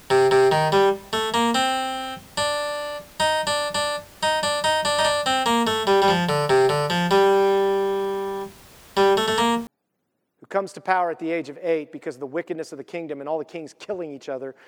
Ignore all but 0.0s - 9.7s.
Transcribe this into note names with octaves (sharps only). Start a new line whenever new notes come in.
C3
C3
D#3
G3
A3
A#3
C4
D4
D#4
D4
D4
D#4
D4
D#4
D4
D#4
D4
C4
A#3
A3
G3
G3
F3
D3
C3
D3
F3
G3
G3
A3
A3
A#3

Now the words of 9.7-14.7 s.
who comes to power at the age of eight because of the wickedness of the kingdom and all the kings killing each other.